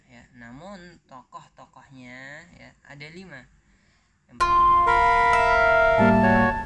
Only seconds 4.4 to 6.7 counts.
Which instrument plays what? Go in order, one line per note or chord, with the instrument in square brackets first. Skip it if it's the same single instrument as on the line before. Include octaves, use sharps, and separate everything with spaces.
[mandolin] F4
[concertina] A#4 F5 [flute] B5
[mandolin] E5
[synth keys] A2 G3 A#3 [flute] A5
[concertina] F#4 C#5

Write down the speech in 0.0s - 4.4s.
ya. Namun tokoh-tokohnya ya ada lima yang